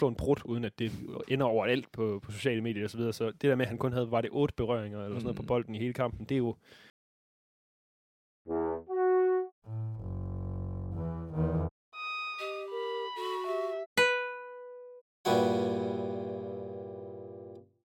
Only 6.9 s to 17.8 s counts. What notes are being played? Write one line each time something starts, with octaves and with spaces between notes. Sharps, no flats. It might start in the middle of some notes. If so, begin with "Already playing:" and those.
E2
F#4
A2
F#1
E2 E3
E2 D#3
D#6
G4 D#5
A#4 B5
F#4 A4
G4 E5
B4
G2 A#2 E3 G3 F#4 F#5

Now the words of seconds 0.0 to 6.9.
slå en brud, uden at det ender overalt på, på sociale medier og så videre. Så det der med, at han kun havde, var det otte berøringer eller sådan noget på mm. bolden i hele kampen, det er jo,